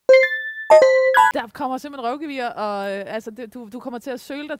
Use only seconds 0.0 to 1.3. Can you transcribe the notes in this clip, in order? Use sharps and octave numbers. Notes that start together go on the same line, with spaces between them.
C5 C7
A6
D#5 A5
C5 B6
A5 B5 F#6 G#6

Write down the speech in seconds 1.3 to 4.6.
Der kommer simpelthen røvgevir, og øh, altså, det, du, du kommer til at søle dig